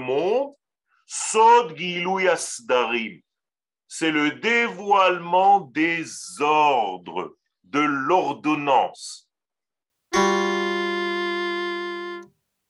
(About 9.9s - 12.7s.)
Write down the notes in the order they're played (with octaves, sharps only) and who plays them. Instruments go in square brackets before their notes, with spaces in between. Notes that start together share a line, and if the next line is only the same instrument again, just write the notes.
[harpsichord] G3 F#4 [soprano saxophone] F4